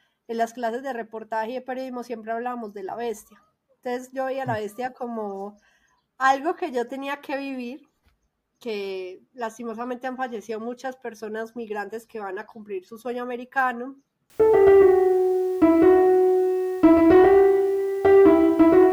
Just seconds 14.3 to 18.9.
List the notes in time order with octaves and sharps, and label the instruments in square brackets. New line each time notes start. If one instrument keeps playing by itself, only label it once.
[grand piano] A4
G4
G4
F#4
E4
F#4
E4
E4
F#4
G4
G4
E4
E4
F#4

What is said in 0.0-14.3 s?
en las clases de reportaje y de periodismo siempre hablábamos de la bestia. Entonces yo veía a la bestia como algo que yo tenía que vivir, que lastimosamente han fallecido muchas personas migrantes que van a cumplir su sueño americano.